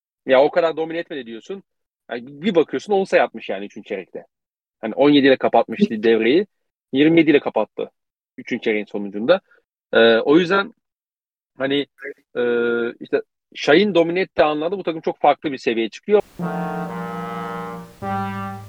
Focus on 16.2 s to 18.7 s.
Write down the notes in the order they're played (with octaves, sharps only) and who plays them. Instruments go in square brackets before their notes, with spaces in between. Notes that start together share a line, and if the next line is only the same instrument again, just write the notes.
[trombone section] D3 D#3 A3 [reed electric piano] F3
[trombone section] G2 A#2
[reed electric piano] G#2 [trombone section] G3